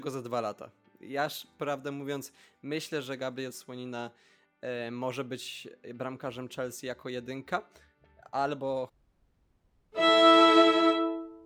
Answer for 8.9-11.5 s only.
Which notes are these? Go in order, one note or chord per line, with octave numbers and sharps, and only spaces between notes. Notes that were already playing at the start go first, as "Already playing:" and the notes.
E4 A4 E5